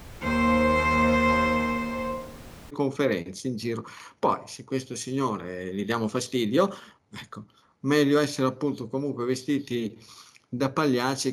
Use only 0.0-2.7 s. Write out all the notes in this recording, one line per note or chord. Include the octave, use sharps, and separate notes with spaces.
D#2 C5